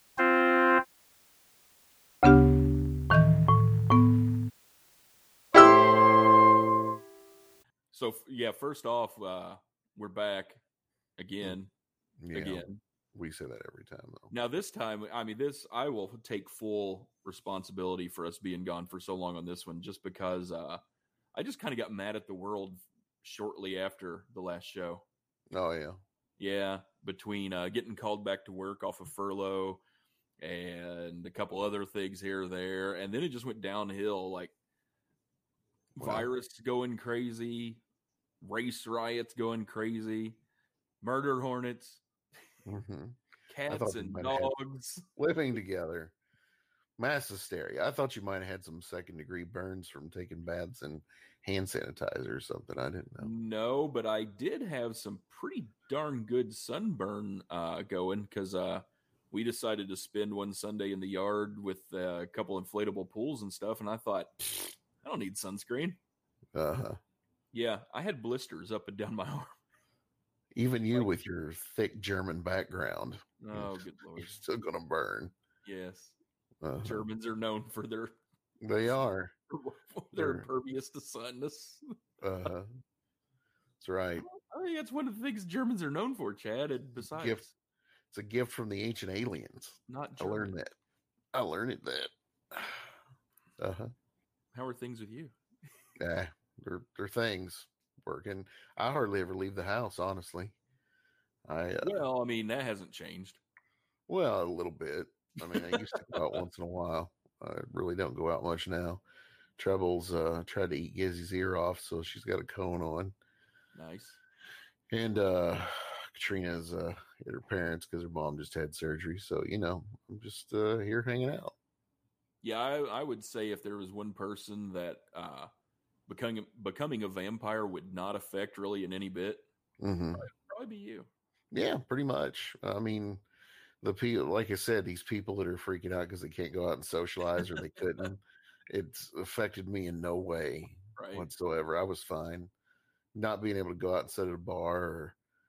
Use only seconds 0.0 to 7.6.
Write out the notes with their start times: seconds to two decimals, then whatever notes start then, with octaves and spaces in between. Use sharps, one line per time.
0.18 C4 F4 C5
2.23 D2 C#3 B3 D4 G4 F6
3.10 A2 D#3 E3 D#5 G6
3.48 A2
3.90 A2 B3
5.54 A2 E4 G4 C5 C6 E6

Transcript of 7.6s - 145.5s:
so yeah, first off, uh we're back again. Yeah, Again. we say that every time, though. Now this time, I mean this I will take full responsibility for us being gone for so long on this one just because uh I just kind of got mad at the world shortly after the last show. Oh yeah, Yeah, between uh, getting called back to work off of furlough and a couple other things here or there, and then it just went downhill. Like Virus going crazy, race riots going crazy, murder hornets, hmm cats and might have had- dogs. living together. Mass hysteria. I thought you might have had some second degree burns from taking baths and hand sanitizer or something. I didn't know. No, but I did have some pretty darn good sunburn uh, going because uh, we decided to spend one Sunday in the yard with uh, a couple inflatable pools and stuff, and I thought I don't need sunscreen. Uh huh. Yeah, I had blisters up and down my arm. Even you with your thick German background, Oh, good lord! you're still gonna burn. Yes, Uh-huh. Germans are known for their They are. They're impervious to sunness. Uh-huh. That's right. I think that's one of the things Germans are known for, Chad. And besides, Gift. It's a gift from the ancient aliens. not I learned that. I learned that. Uh huh. How are things with you? Yeah, they're they're things working. I hardly ever leave the house, honestly. I uh, Well, I mean that hasn't changed. well, a little bit. I mean, I used to go out once in a while. I really don't go out much now. Trebles uh, tried to eat Gizzy's ear off, so she's got a cone on. Nice. And uh, Katrina's uh, at her parents because her mom just had surgery. So you know, I'm just uh, here hanging out. Yeah, I, I would say if there was one person that uh, becoming becoming a vampire would not affect really in any bit, hmm probably be you. Yeah, pretty much. I mean, the people, like I said, these people that are freaking out because they can't go out and socialize or they couldn't. It's affected me in no way Right. whatsoever. I was fine. Not being able to go out and sit at a bar or